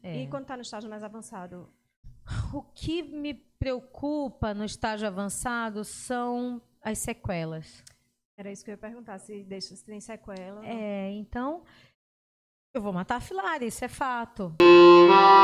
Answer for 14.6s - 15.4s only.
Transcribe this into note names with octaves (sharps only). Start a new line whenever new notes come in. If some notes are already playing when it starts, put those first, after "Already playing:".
Already playing: F3
G3